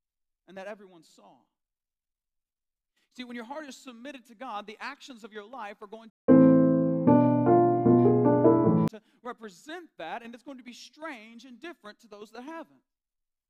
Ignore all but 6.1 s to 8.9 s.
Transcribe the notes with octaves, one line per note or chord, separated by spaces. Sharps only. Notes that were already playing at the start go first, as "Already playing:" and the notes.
A2 E3 C4
B2 D4
F4
B2 F4
G#4
D4
E4
A2 E3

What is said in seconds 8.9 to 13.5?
to represent that, and it's going to be strange and different to those that haven't.